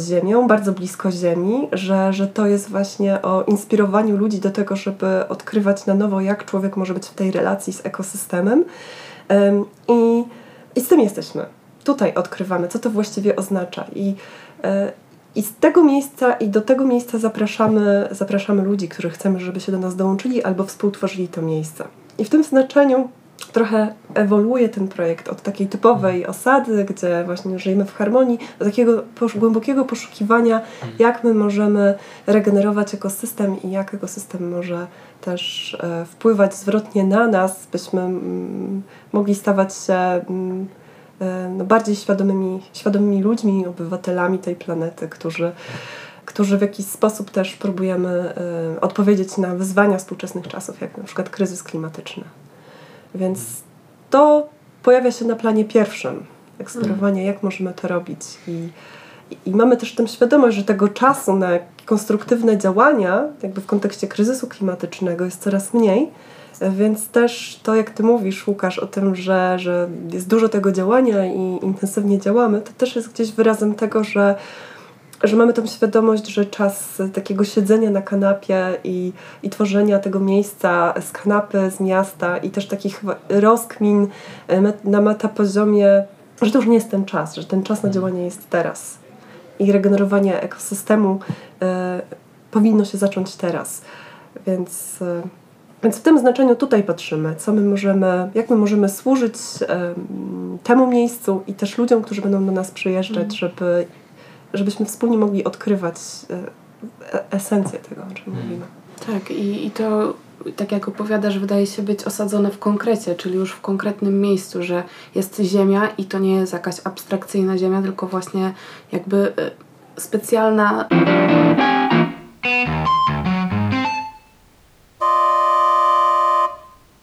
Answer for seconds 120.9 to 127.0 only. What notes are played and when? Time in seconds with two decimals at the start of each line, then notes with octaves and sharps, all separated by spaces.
120.91 E3 F3 C4
121.06 F3 G3 D4
121.28 F2 A#2 E3 D4
121.58 C4 D4 G4 G5 G#5
121.90 E3 A#3 F4 A#5
122.45 B3
122.67 D#2
122.86 C6
123.07 D2
123.26 F#3
123.52 G#2
123.72 C4
123.85 A5
125.01 F4 D5 D#5